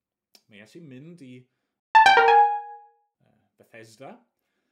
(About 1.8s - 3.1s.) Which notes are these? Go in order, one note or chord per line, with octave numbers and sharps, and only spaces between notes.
A5
G5
A#4
G#5